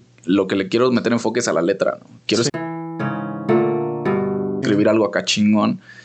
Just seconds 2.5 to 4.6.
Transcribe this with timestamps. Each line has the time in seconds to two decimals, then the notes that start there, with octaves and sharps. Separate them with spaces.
2.54 E3
3.00 G#2 C#3 C#4
3.49 A#2 D3 A3 A#3
4.05 G2 B2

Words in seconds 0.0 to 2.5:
lo que le quiero meter enfoque es a la letra, ¿no? Quiero Sí.